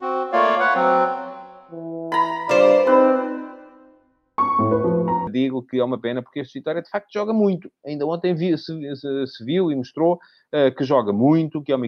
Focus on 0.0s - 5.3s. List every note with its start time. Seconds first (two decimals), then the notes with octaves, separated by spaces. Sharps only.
0.01 C4 F#4
0.32 A3 A#3 F4 C#5 D5 F5
0.60 B4 C#5 F#5
0.75 F#3 C4
1.71 E3
2.12 A#5 B5
2.49 G2 F4 C5 D5
2.87 C4 D#4 B4
4.38 C#6
4.59 A2
4.71 B4
4.84 F3
5.08 A#5